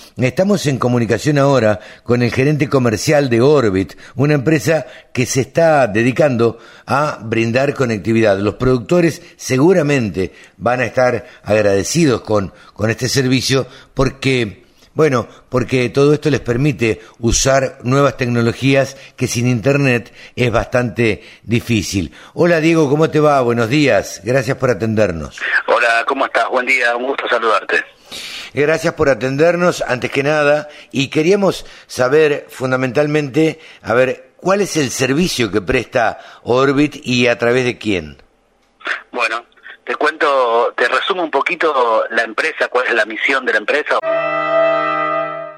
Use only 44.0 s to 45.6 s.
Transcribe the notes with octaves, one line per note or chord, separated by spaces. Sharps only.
D#3 G4 D#5 E5